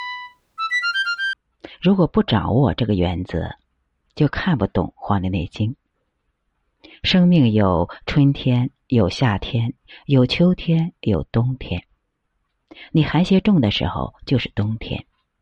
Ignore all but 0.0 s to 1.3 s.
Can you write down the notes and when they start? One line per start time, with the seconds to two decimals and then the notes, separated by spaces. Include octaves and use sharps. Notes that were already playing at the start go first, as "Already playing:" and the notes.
Already playing: B5
0.58 E6
0.71 B6
0.82 F6
0.94 G6
1.05 F6
1.18 G6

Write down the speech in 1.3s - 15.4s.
如果不掌握这个原则，就看不懂《黄帝内经》。生命有春天，有夏天，有秋天，有冬天。你寒邪重的时候就是冬天，